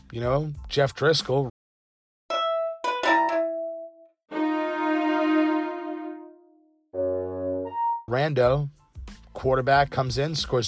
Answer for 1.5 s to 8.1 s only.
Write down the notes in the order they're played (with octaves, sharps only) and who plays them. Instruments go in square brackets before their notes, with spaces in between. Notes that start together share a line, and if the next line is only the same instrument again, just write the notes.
[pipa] E5
B4
G3 E4 A#5
E4
[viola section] D#4 F4
[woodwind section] F#2
A#5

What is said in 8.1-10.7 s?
rando, quarterback, comes in, scores